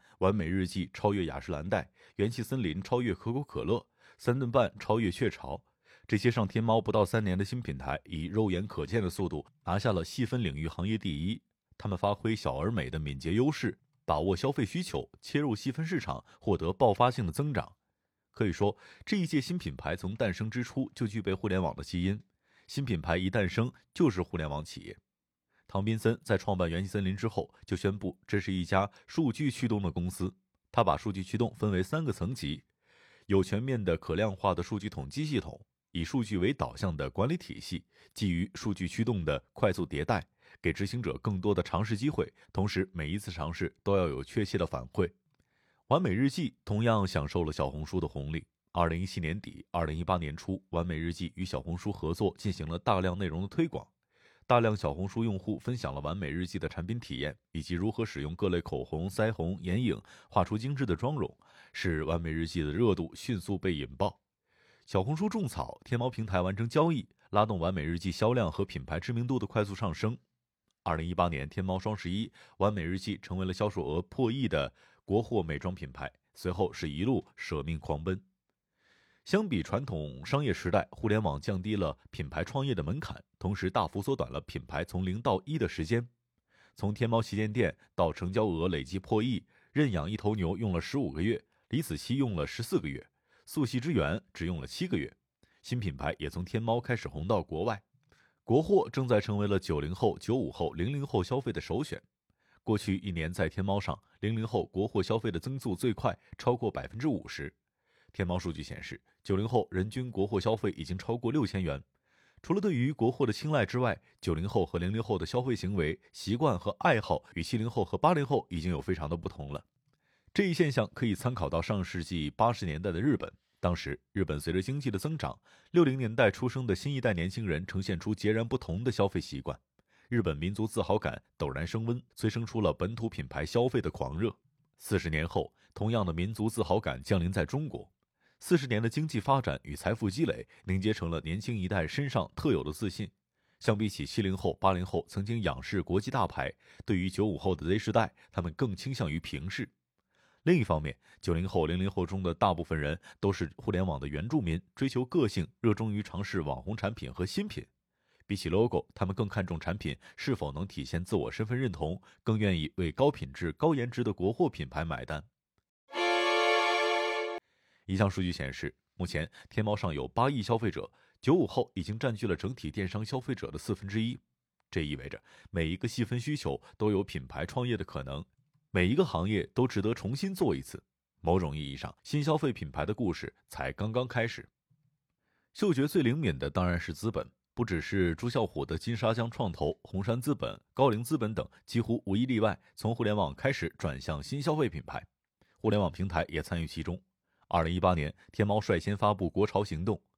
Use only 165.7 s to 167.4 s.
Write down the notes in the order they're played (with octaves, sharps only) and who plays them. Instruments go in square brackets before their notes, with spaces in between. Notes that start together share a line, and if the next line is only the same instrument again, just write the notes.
[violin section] F4 A4 C#5 D5 C#6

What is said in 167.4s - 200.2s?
一项数据显示，目前天猫上有八亿消费者，九五后已经占据了整体电商消费者的四分之一。这意味着每一个细分需求都有品牌创业的可能，每一个行业都值得重新做一次。某种意义上，新消费品牌的故事才刚刚开始。嗅觉最灵敏的当然是资本。不只是朱啸虎的金沙江创投、红杉资本、高瓴资本等，几乎无一例外从互联网开始转向新消费品牌，互联网平台也参与其中。二零一八年，天猫率先发布国潮行动；